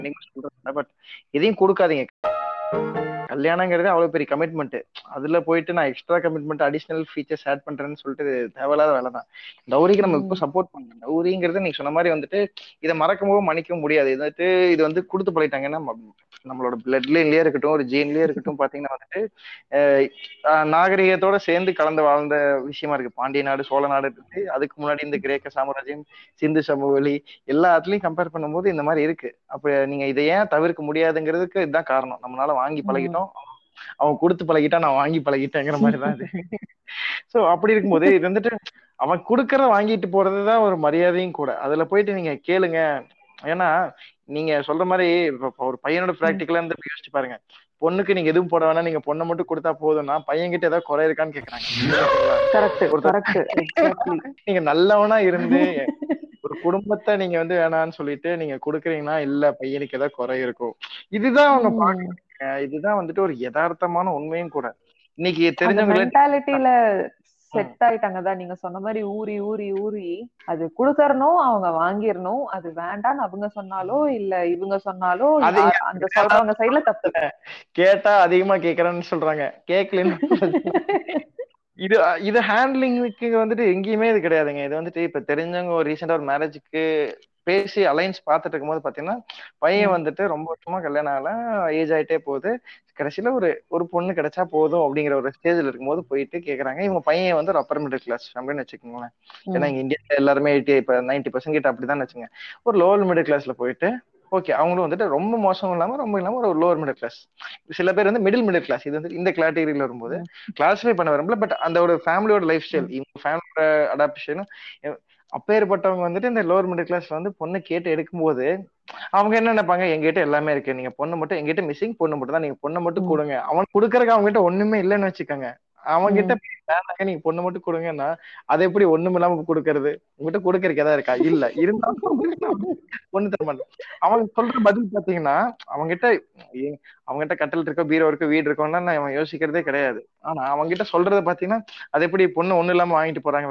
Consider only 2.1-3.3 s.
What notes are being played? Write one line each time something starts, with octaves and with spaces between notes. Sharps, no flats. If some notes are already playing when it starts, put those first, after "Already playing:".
D#5 F5 G#5 D#6 E6
D#3 A3 G#4 A#4
D#3 A4 F5 A6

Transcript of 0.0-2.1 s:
என்னைக்கும் சொல்றோம் பட் இதையும் கொடுக்காதீங்க.